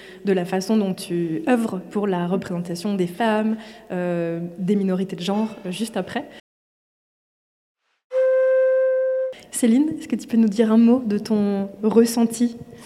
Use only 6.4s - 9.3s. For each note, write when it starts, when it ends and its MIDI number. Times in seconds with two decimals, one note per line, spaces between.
8.12 9.25 72